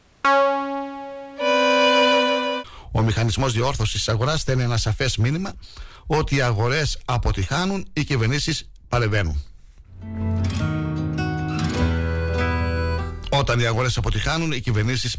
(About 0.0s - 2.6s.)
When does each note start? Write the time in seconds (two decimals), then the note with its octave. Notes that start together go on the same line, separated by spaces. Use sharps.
0.25 C#4
1.39 C4 B4 D5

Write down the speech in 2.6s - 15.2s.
Ο μηχανισμός διόρθωσης της αγοράς στέλνει ένα σαφές μήνυμα ότι οι αγορές αποτυχάνουν, οι κυβερνήσεις παρεμβαίνουν. Όταν οι αγορές αποτυχάνουν, οι κυβερνήσεις